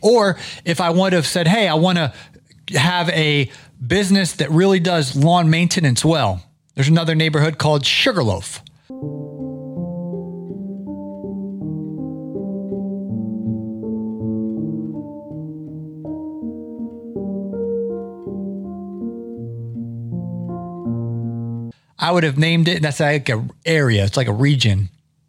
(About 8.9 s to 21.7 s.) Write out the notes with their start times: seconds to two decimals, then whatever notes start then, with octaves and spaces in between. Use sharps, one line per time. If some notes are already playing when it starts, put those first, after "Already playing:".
Already playing: C4
9.02 D3
9.39 C4
9.76 F3
10.13 G4
10.50 G3
10.87 D4
11.24 G3
11.61 D#3
11.98 C4
12.35 G3
12.72 G3
13.09 A2
13.46 A2
13.83 A3
14.20 A2
14.57 D#3
14.94 D4
15.30 D#3
15.67 D#3
16.05 D#4
16.42 A#3
16.78 A#3
17.16 G3
17.53 A#4
17.89 F4
18.26 G3
18.64 F4
19.01 A#3
19.37 A#2
19.75 A#2
20.12 F3
20.48 F4
20.85 A#2
21.23 A#3